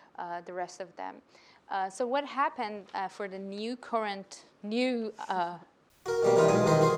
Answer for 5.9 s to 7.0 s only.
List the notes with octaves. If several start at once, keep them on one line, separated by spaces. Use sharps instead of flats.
F#4 A#4
B2 G3 A#3
C3 E3 G3 D#4 F4
B1 B2 G#3 G#5 D#6
C2 D#3 E3 A#4 C5 D#5
F#4 G#4 C5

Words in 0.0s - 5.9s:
uh, the rest of them. Uh, so what happened uh, for the new current new